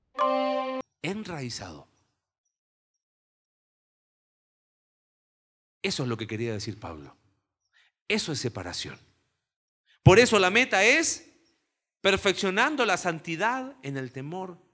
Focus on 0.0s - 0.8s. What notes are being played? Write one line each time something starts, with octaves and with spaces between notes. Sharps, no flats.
C4 D5 C6 D6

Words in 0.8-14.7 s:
enraizado. Eso es lo que quería decir Pablo. Eso es separación. Por eso la meta es perfeccionando la santidad en el temor